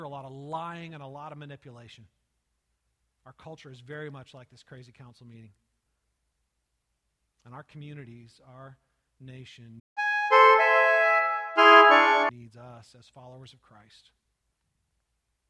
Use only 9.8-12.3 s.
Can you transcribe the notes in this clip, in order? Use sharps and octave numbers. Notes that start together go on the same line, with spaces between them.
G#5
A4 C5 C6
E5 G#5
E4 G#4 G#5 C6 F6
D4 D5 C#6